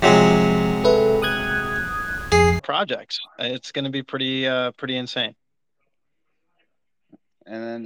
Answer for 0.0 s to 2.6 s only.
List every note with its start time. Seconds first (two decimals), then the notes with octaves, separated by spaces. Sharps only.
0.03 C3 F3 F#3 G#3
0.84 A4 B4 E5
1.22 D#6 F#6 G#6
2.32 F2 G#4 C7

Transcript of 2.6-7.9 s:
projects. It's going to be pretty uh, pretty insane and then